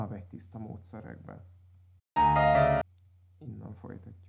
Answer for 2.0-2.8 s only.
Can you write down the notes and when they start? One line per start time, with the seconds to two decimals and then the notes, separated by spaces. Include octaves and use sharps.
2.16 D2 G#5 A#5
2.36 D#5 F5
2.54 C#3 D5 E5